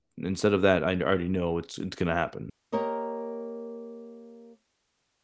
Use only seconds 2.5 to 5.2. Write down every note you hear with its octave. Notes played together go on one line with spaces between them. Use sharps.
A#3 G4 A#4 C#5 D#5